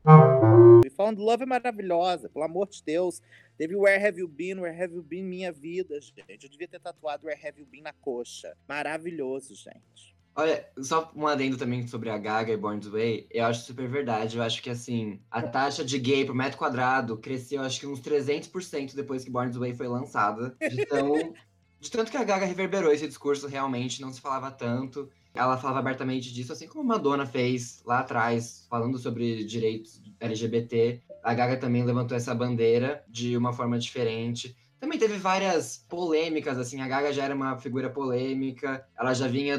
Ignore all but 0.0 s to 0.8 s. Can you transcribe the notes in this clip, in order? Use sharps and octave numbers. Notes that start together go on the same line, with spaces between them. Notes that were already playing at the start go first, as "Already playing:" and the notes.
D#3
C3
A2
A#2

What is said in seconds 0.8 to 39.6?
We Found Love é maravilhosa, pelo amor de Deus. Teve Where Have You Been, Where Have You Been Minha Vida, gente. Eu devia ter tatuado Where Have You Been na coxa. Maravilhoso, gente. Olha, só um adendo também sobre a Gaga e Born This Way, eu acho super verdade. Eu acho que, assim, a taxa de gay por metro quadrado cresceu, acho que uns 300% depois que Born This Way foi lançada. De, tão, de tanto que a Gaga reverberou esse discurso, realmente, não se falava tanto. Ela falava abertamente disso, assim como Madonna fez lá atrás, falando sobre direitos LGBT. A Gaga também levantou essa bandeira de uma forma diferente. Também teve várias polêmicas, assim, a Gaga já era uma figura polêmica, ela já vinha